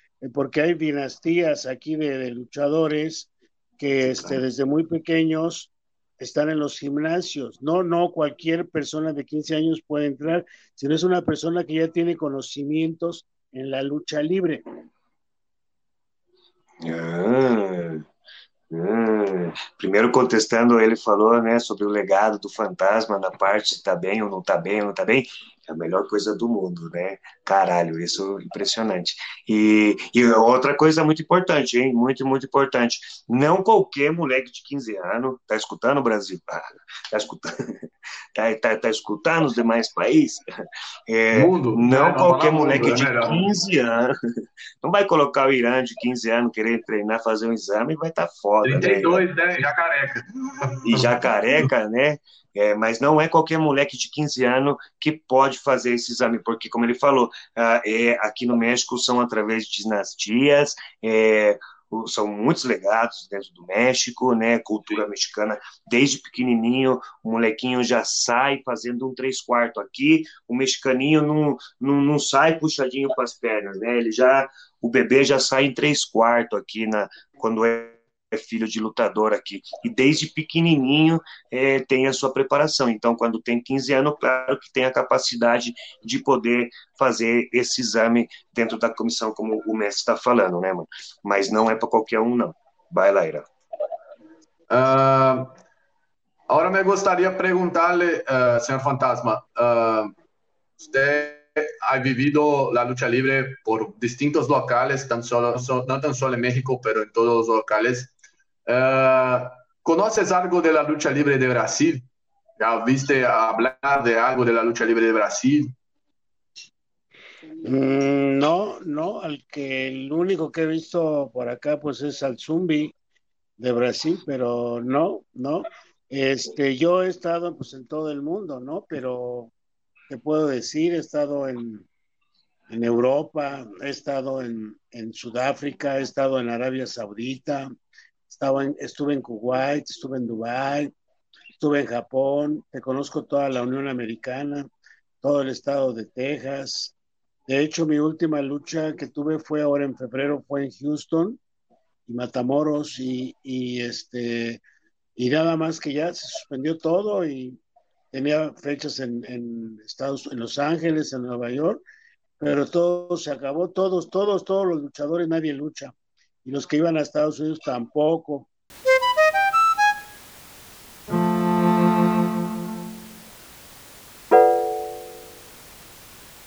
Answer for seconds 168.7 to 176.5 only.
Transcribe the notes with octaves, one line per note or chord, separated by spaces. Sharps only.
C5
B5
D#5
G5
E6
G#5
F3 A3
F4 A4 B4 D5 F#5